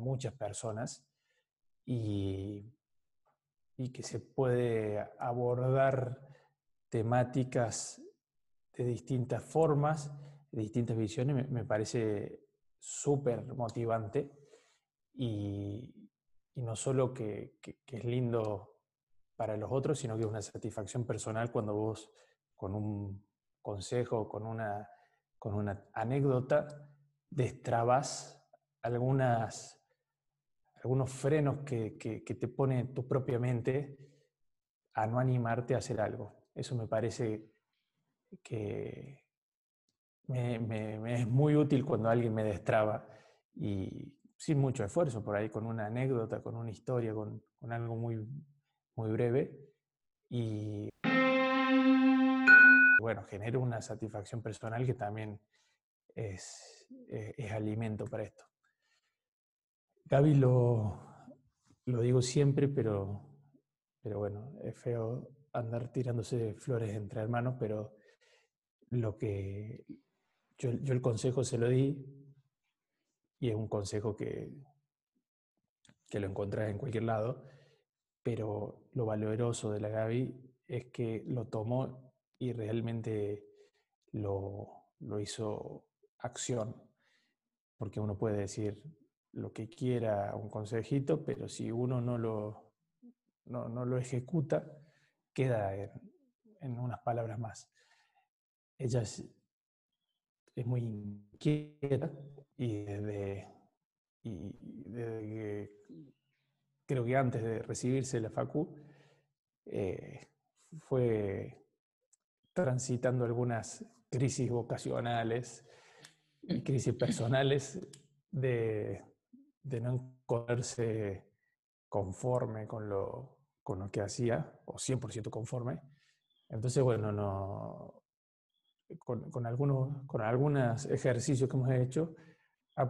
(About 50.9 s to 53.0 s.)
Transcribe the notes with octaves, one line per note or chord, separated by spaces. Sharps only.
C4
F#6 D#7